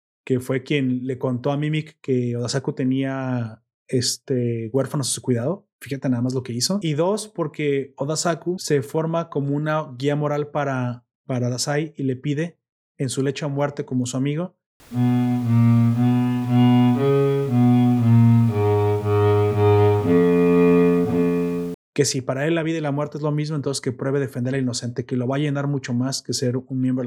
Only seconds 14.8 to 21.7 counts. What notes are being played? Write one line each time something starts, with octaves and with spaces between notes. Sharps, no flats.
B2
A#2
B2
B2
C#3
B2
A#2
G#2
G#2
G#2
F2
F2